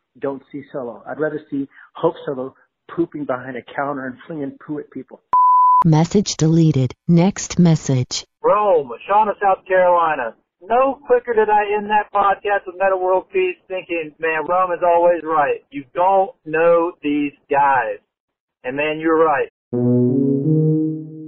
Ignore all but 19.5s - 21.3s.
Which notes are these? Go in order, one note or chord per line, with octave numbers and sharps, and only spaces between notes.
B2
C#3
D#3